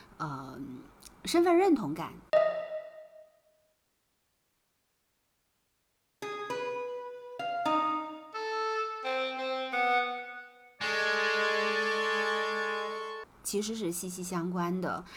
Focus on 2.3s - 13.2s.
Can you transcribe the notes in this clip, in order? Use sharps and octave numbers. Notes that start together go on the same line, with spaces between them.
D#5 E5
G#4
B4
F5
D#4
A4
C4
C4
B3 F#5
G#3 A4 D5 C#6